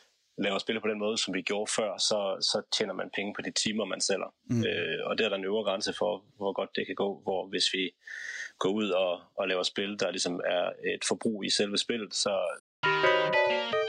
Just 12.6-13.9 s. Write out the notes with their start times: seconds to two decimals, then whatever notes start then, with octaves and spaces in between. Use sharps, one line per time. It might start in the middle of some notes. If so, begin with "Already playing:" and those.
12.84 D#3 G4 B5 F6 A#6
13.03 F#4 C5 C#5 D#5 B5 G6 B6
13.33 B4 D5 A5 B6
13.50 A#3
13.73 A4 D#5 G5